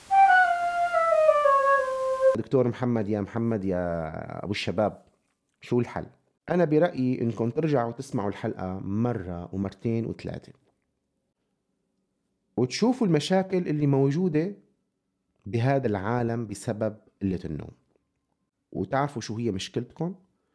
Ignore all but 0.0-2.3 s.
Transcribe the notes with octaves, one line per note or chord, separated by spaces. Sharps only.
G5
F#5
F5
E5
D#5
D5
C#5
C#5
C5